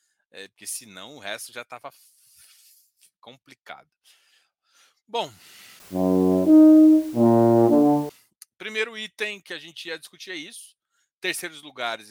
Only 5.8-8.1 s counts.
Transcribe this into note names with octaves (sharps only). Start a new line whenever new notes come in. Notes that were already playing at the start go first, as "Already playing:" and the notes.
F#2
D#4
A#2
D3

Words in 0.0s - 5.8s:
É, porque senão o resto já estava complicado. Bom,